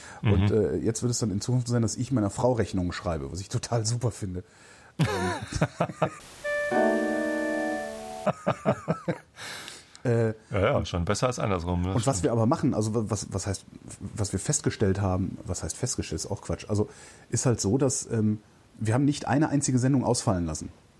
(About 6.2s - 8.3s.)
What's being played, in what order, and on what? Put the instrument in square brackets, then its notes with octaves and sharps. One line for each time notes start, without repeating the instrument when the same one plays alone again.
[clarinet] D5
[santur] A3 F#4 [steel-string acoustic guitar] A#3 D#4 [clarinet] D5